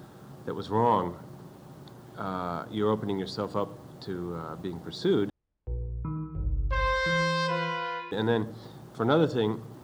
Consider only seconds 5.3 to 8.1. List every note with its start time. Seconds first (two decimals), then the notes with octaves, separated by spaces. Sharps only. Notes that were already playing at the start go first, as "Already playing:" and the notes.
5.67 A#1
6.05 D#3
6.35 G1 C2
6.72 C5
7.06 E3
7.48 F4 B4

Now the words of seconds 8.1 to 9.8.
And then, for another thing,